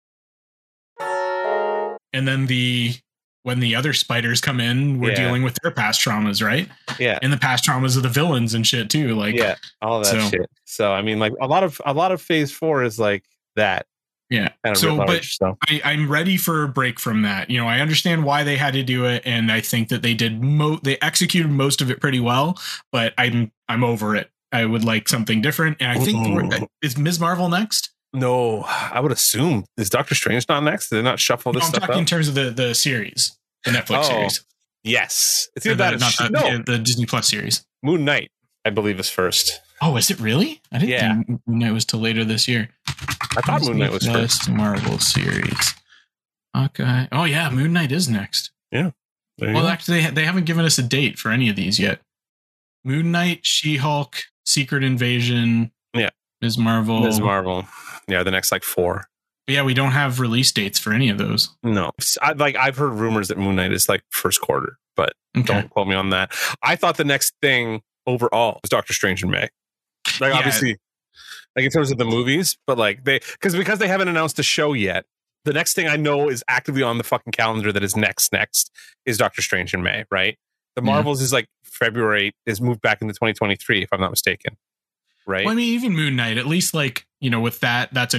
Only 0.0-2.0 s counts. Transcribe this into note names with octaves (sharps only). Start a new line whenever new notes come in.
C#4 F#4 A#4 A5 E6 A6
G#3 A4 F5 A#6